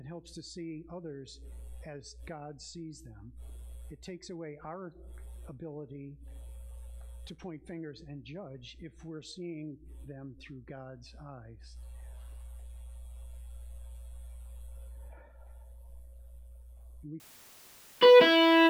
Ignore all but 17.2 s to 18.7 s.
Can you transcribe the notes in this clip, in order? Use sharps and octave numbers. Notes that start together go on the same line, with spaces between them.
B4
E4